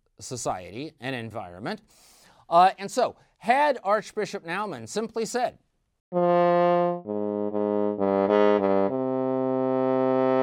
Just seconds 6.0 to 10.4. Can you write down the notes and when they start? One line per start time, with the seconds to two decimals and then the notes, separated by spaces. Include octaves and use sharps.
6.14 F3
7.06 G#2
7.52 G#2
7.98 G2
8.28 G#2
8.59 G2
8.89 C3